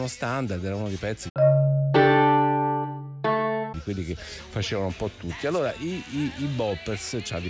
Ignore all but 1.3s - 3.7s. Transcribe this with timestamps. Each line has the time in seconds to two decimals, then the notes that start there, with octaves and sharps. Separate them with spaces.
1.36 C#3 D#5
1.94 D4 G4 A4
3.24 A3